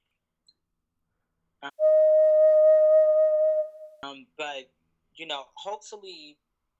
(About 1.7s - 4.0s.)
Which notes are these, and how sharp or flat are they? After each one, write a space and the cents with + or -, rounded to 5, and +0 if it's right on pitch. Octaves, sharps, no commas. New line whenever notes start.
D#5 -5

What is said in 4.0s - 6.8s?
Um, but you know, hopefully,